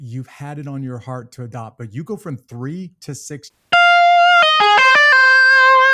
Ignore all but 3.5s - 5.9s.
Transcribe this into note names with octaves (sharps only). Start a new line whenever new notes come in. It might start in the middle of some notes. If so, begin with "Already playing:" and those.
F5
D#5
G#4
C5
D5
C5